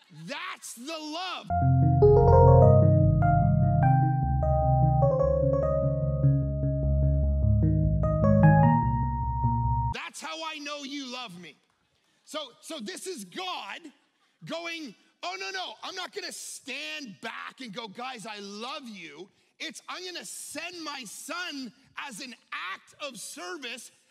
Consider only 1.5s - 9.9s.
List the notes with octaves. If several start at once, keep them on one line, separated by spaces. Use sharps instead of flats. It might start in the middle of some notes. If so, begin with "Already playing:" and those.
Already playing: F2 F5
C3
D#3
G1 G#4
A#4
F2
A#4
C5
C3 C#5
G2 D#5
D#3
G#1
G#1 F5
G2
D#3
C3 G5
D#3
C#2
C#2 D#5
C3
D#3
C#3 C#5
C5
C#2 C#5
C#3
C#5
C#2 D#5
C#3
C#2
C#3
C#2
C#3
C#2
C#3
C#2
G#2
D#3
A#1
A#1 D#5
G#2 C#5
D#3 G#5
A#2 A#5
C2
A#2
C2
A#2
C2